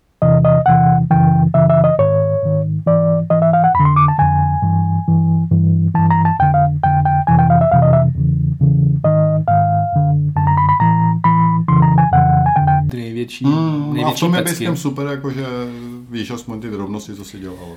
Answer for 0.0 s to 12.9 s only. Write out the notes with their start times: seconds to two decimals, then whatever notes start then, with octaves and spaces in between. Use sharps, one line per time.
0.22 E2 C3 E3 D#5
0.45 D#5
0.66 E2 C3 E3 F#5
1.11 F#2 C#3 E3 G5
1.54 F#2 C#3 E3 E5
1.69 E5
1.84 D#5
1.98 G#2 D#3 C#5
2.43 G#2 D#3
2.86 G#2 E3 D5
3.30 G#2 E3 D#5
3.42 E5
3.53 F5
3.64 F#5
3.74 F2 B5
3.80 D3
3.85 C6
3.96 D6
4.08 A5
4.18 F2 D3 G#5
4.62 G2 E3
5.08 G2 E3
5.51 G2 E3
5.95 G2 E3 A5
6.11 A#5
6.25 A5
6.39 F2 D3 G5
6.54 F5
6.83 F2 D3 G5
7.05 G5
7.27 F2 C3 E3 G#5
7.39 G5
7.50 F5
7.61 E5
7.72 F2 C3 E3 F5
7.82 D#5
7.93 E5
8.15 E2 C#3 E3
8.60 E2 C#3 E3
9.04 G#2 D#3 D#5
9.48 G#2 D#3 F5
9.93 F#2 D3
10.36 F#2 D3 A5
10.47 A#5
10.57 B5
10.69 B5
10.80 A2 E3 A#5
11.24 A2 E3 B5
11.68 F2 C#3 E3 C6
11.82 A#5
11.98 G#5
12.12 F2 C#3 E3 F#5
12.46 G#5
12.56 F2 D3 G5
12.67 G5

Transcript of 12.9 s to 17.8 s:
ty největší, mm, a v největší tom je pecky. Basecamp super, jako, že víš aspoň ty drobnosti, co si dělalo.